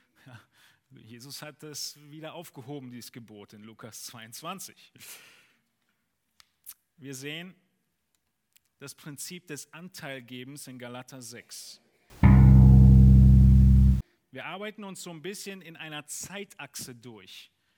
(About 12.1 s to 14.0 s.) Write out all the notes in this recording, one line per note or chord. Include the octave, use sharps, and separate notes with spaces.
C2 G#2